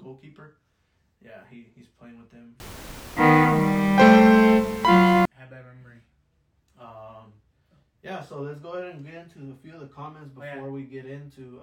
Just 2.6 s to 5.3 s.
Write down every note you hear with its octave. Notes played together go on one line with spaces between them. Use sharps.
D#3 B3
G3
A3 C5 G5
F#3 F4 B5